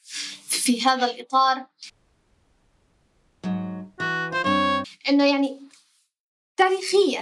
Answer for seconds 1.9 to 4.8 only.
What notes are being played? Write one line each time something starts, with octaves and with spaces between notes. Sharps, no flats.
G#2 F#3
E3 F#4
F4 C5
G2 C4 C#5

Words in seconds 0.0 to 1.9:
في هذا الإطار